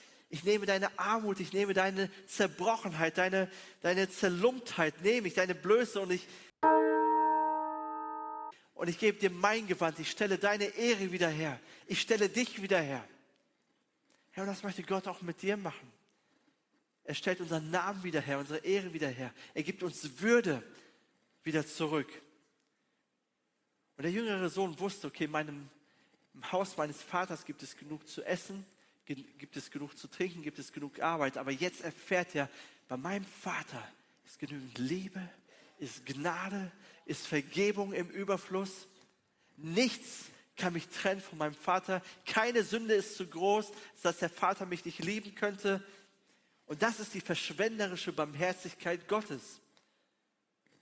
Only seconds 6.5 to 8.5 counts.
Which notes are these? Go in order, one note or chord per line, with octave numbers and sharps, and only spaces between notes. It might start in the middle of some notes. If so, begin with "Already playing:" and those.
D#4 A4